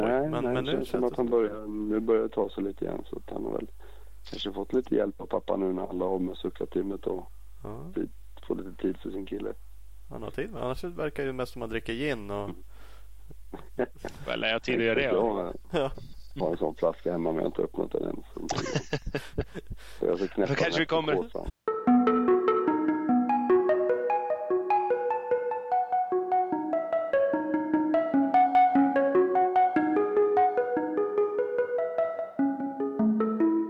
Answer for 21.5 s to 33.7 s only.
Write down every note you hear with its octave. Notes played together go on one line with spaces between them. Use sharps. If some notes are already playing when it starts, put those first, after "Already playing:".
A4
B3
A4
F#4
A4
D#4
D#4
B3
G#5
F#4
D#5
B4
G#5
D#5
F#4
G#5
B4
A5
B4
A5
F#5
F#5
F#4
F#5
D#4
E5
E5
C#5
D#4
D#4
D#4
E5
C#4
F#5
F#5
C#4
C#5
F#4
F#5
F#5
D#4
G#4
G#4
F#5
B4
D#4
G#4
G#4
B4
B4
E5
E5
E5
C#4
C#4
G#4
A3
A4
E4